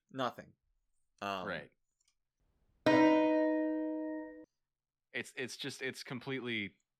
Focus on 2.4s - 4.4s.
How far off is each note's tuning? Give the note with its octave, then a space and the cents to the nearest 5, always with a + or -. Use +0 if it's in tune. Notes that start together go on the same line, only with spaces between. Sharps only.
D#4 +0 B4 +0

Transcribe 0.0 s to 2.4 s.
nothing. Um, right.